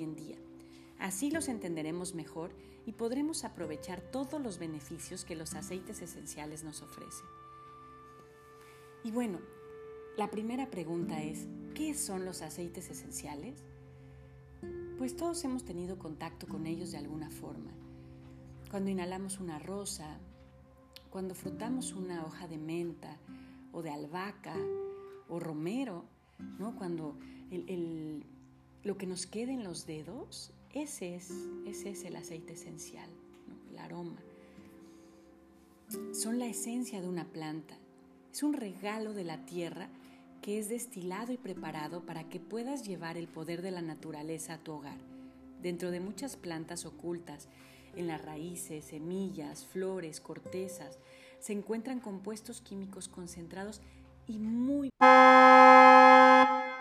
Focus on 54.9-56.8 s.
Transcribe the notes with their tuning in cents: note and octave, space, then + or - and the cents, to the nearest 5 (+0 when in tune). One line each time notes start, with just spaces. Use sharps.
C4 -20 G#5 +30 C6 +0